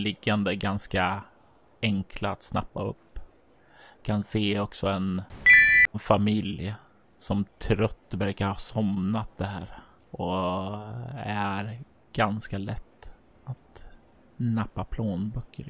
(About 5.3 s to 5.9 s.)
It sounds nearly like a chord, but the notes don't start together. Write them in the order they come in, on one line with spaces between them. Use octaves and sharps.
B6 D7 A6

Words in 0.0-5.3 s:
liggande ganska enkla att snappa upp. Du Kan se också en